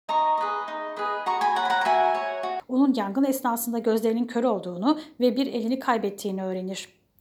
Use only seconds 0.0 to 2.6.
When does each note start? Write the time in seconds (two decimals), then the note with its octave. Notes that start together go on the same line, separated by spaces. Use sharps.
0.09 D#4 A#5 C#6
0.38 G#4 B4 D#5
0.68 D#4
0.96 G#4 B4 D#5
1.26 F#4 A#5 C#6
1.41 G#5 B5
1.55 C#5 F#5 A#5
1.65 B5
1.70 F#5 A#5
1.81 A#5
1.85 F#4 E5 G#5
2.15 C#5
2.43 F#4